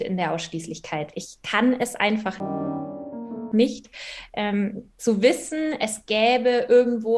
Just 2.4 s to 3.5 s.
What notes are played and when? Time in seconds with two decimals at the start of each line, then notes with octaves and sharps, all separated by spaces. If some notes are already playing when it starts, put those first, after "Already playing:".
Already playing: F#2 D#3 G3 D4 E4
2.49 C#4
2.60 D4
2.65 C#4
3.12 A#3
3.31 A3
3.36 A#3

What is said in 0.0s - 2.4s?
in der Ausschließlichkeit. Ich kann es einfach